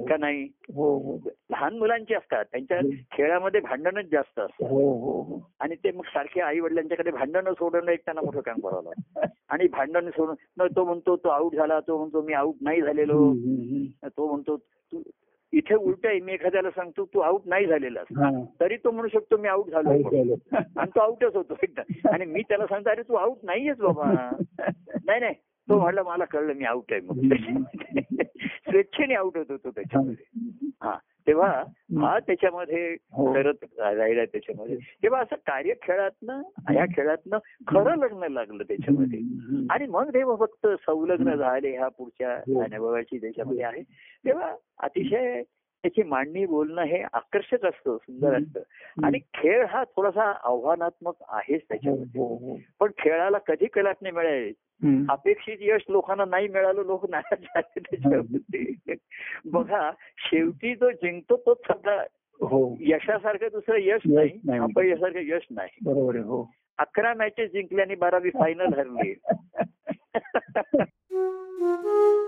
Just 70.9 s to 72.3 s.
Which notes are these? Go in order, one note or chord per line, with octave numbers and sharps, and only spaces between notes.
F#4
F4
G#4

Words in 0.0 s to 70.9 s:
का नाही? हो हो. लहान मुलांची असतात. त्यांच्या खेळामध्ये भांडणच जास्त असतात. हो हो हो. आणि ते मग सारखे आई वडिलांच्याकडे भांडणं सोडणं एक त्यांना मोठं काम करावं लागतं. आणि भांडण सोडून तो म्हणतो तो आऊट झाला. तो म्हणतो मी आऊट नाही झालेलो. तो म्हणतो इथे उलट आहे मी एखाद्याला सांगतो तू आऊट नाही झालेला. तरी तो म्हणू शकतो मी आऊट झालो. आणि तो आऊटच होतो. एकदा आणि मी त्याला सांगतो अरे तू आऊट नाहीयेच बाबा. नाही नाही. तो म्हणला मला कळलं मी आऊट आहे मग स्वेच्छेने आऊट होतो तो त्याच्यामध्ये. हा. तेव्हा हा त्याच्यामध्ये हो. करत राहिला त्याच्यामध्ये. तेव्हा असं कार्य खेळातनं ह्या खेळातनं खरं लग्न लागलं त्याच्यामध्ये. आणि मग देव फक्त संलग्न झाले ह्या पुढच्या हो. अनुभवाची त्याच्यामध्ये आहे तेव्हा अतिशय त्याची मांडणी बोलणं हे आकर्षक असतं सुंदर असतं. आणि खेळ हा थोडासा आव्हानात्मक आहेच हो, त्याच्यामध्ये. हो, हो. पण खेळाला कधी कलाटणे मिळेल. अपेक्षित यश लोकांना नाही मिळालं लोक नाराज झाले त्याच्यामध्ये बघा शेवटी जो जिंकतो तोच हो. यशासारखं दुसरं यश नाही नाही. अपयशासारखं यश नाही. बरोबर आहे हो. अकरा मॅचेस जिंकल्याने बारावी फायनल हरली.